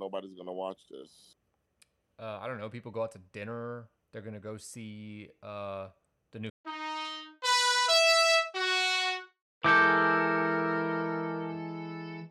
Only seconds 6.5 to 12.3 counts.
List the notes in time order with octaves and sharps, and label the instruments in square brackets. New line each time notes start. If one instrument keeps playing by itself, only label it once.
[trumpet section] D#4
B4
E5
F#4
[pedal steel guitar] E3 G#3 A4 [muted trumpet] A#4 [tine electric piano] D6 G6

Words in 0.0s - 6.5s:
nobody's gonna watch this? Uh, I don't know. People go out to dinner. They're gonna go see uh, the new